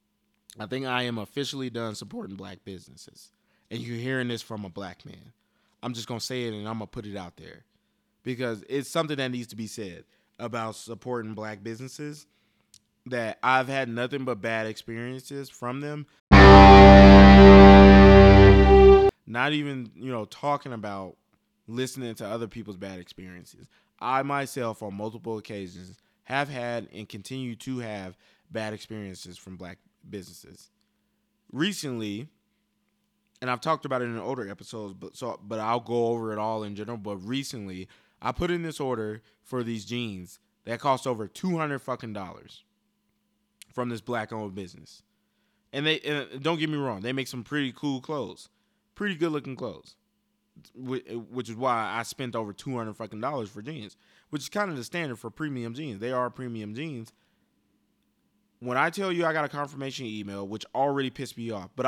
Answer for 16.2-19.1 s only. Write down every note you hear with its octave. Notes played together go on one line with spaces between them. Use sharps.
C2 G2 G4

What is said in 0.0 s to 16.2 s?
I think I am officially done supporting black businesses. And you're hearing this from a black man. I'm just gonna say it and I'm gonna put it out there because it's something that needs to be said about supporting black businesses that I've had nothing but bad experiences from them.